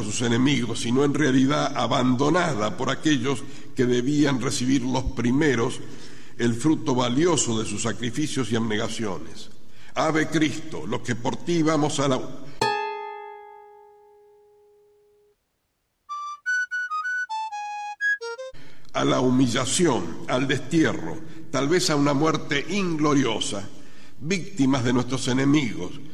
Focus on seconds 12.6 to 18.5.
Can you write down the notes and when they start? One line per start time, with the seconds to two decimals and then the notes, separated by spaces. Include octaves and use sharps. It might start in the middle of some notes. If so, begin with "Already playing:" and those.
12.61 G#4 A5
16.09 D6
16.46 F#6
16.71 F#6
16.89 D#6
17.03 F#6
17.29 A5
17.51 G#5
18.00 G#6
18.21 A#4
18.38 C5